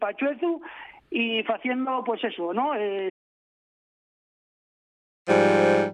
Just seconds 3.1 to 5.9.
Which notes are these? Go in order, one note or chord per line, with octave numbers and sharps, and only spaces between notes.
G#2 F3 G3